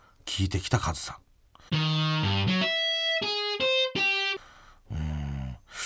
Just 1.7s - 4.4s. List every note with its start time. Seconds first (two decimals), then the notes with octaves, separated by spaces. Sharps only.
1.73 D#3
2.23 G2
2.48 F#3
2.61 E5
3.23 G#4
3.61 C5
3.96 G4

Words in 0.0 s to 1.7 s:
聞いてきたカズさ